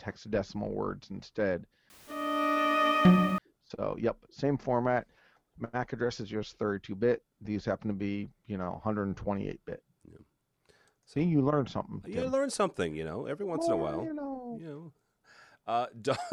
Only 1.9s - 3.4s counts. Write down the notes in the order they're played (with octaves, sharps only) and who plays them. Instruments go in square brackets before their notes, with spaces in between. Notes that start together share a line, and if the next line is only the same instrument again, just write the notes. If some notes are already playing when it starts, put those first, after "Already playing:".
[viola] D4 D#5
[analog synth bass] F#3